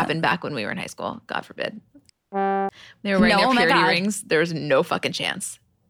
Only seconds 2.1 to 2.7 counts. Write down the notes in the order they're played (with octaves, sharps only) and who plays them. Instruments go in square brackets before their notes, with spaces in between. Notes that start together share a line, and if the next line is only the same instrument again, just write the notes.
[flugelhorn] G3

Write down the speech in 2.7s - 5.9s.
They were wearing No, oh their purity God. rings. There was no fucking chance.